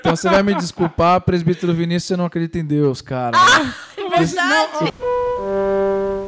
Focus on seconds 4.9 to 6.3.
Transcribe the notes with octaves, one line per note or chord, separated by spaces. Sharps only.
B4
G3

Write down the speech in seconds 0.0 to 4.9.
Então você vai me desculpar, presbítero Vinícius, você não acredita em Deus, cara. É verdade.